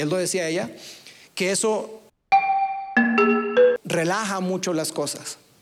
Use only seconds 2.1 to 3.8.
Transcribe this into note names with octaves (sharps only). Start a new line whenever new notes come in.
G5
A#3
G#4
B4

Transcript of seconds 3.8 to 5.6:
relaja mucho las cosas,